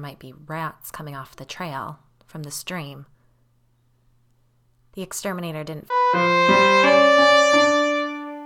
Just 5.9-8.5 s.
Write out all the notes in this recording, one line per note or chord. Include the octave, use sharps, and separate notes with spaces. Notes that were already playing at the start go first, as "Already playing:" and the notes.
Already playing: B4
F3 C5
G3
C#4 D5
C#4
D4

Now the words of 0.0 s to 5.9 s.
might be rats coming off the trail from the stream. The exterminator didn't